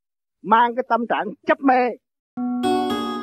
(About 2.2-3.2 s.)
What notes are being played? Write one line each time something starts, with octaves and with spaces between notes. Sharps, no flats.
B3
D4 F#4
A#3 G#4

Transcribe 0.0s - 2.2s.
mang cái tâm trạng chấp mê,